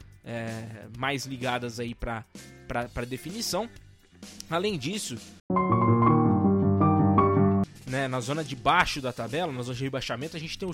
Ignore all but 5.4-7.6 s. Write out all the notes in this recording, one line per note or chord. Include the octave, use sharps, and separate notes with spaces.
F#3
C6
A#2 C#6
C6
A#2
C6
D#3 C#6
G2
G3
G2
D#3 D6
G2
G3 C#6
G2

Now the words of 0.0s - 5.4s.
é, mais ligadas aí para definição. Além disso,